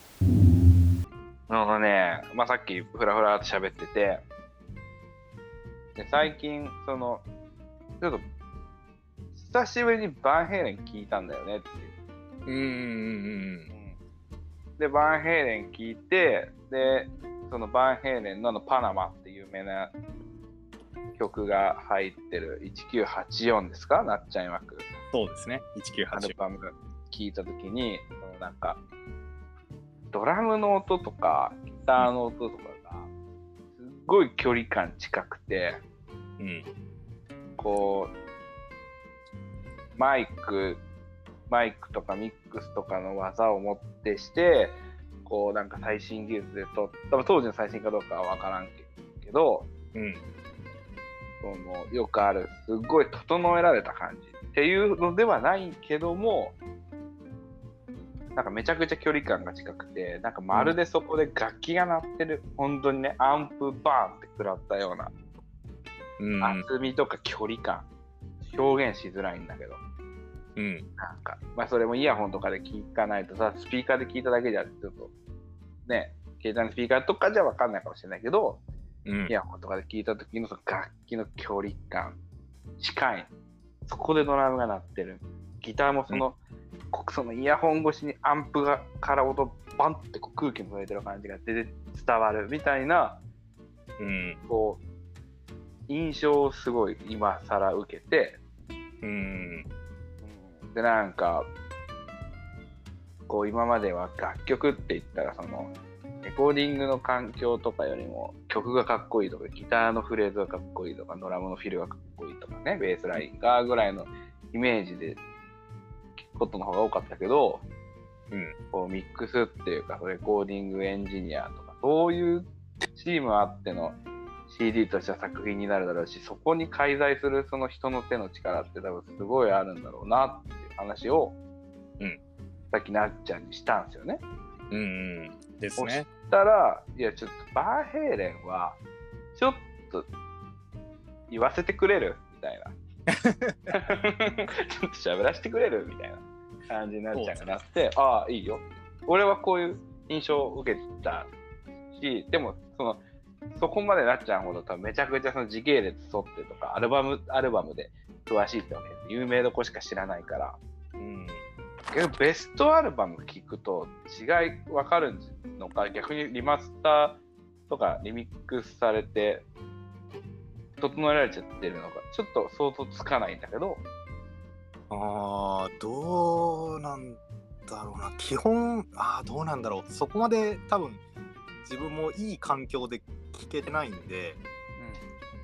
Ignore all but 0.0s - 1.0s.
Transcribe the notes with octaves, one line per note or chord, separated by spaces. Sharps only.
F#2
E2
G2
F2